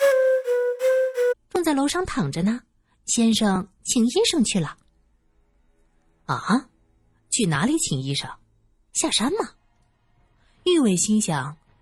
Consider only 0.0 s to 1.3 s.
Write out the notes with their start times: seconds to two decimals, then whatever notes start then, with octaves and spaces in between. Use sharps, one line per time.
0.01 C#5
0.12 C5
0.46 B4
0.81 C5
1.16 B4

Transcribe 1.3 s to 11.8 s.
正在楼上躺着呢，先生请医生去了。啊，去哪里请医生？下山吗？玉伟心想，